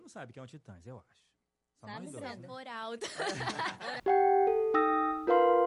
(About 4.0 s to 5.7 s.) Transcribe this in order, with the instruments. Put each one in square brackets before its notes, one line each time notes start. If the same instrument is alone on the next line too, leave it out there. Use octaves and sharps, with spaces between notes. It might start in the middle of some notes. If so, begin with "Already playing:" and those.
[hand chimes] G4 F#5 G5
A4
D#4 G5 D#6 E6 A#6
F4 A#4 B4 F5 C6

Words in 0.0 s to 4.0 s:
não sabe quem é o Titãs, eu acho. Só Sabe, dois, Brenda? né? Sabor alto. Por